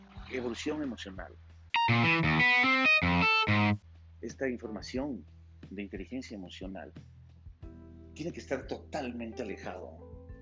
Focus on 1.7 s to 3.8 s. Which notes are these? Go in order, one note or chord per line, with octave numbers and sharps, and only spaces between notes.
A#5
A#2
E3
D#2
B3
C4
D#5
F2
A4
G#2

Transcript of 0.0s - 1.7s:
evolución emocional,